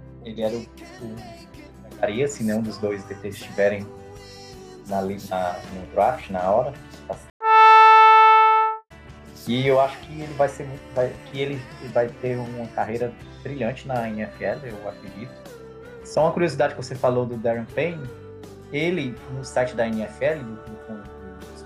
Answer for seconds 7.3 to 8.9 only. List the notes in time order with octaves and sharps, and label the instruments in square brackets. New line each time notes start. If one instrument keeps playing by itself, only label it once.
[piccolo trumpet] A4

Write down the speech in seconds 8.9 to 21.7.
E eu acho que ele vai ser muito, vai, que ele vai ter uma carreira brilhante na NFL, eu acredito. Só uma curiosidade que você falou do Darren Payne, ele no site da NFL, do, do,